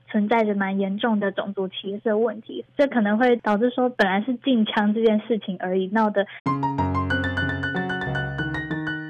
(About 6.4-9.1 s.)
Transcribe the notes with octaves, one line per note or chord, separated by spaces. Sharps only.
C#3 C6
A#5
F#2 A#5
C6
C4 F#6
A6
F#6
C#3
A6
F#6
F#3 A6
F#6
C#2 A6
F#6
D#3 F#6
A#6
D#3 A6
F#6